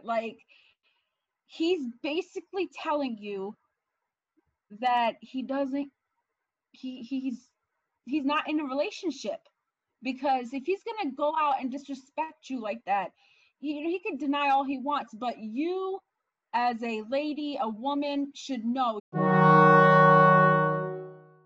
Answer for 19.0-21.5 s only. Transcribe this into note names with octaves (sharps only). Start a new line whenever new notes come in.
D#3 F#3 F#4